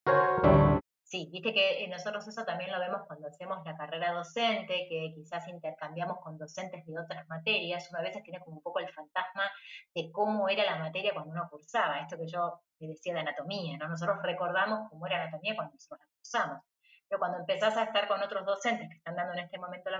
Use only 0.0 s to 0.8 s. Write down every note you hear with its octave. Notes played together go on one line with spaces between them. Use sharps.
F#4 A#4 C5 C#5 G#5
A1 D2 G3 D4 C#5 E5